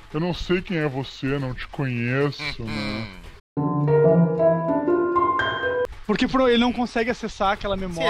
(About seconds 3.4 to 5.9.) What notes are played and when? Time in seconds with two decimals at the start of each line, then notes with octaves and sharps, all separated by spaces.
3.57 D3
3.88 A#4
4.04 E3
4.39 E4
4.68 D4
4.87 F4
5.16 C6
5.39 G6
5.63 B4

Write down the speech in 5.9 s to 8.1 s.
Porque pro- ele não consegue acessar aquela Sim, memória.